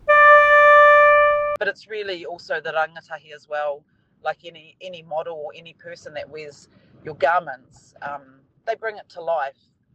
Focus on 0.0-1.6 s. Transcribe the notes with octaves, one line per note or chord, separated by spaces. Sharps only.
D5